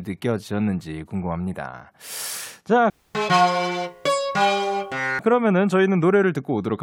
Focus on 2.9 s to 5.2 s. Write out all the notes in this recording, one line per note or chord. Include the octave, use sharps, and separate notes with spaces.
G#3
F3
C#5
G3
C3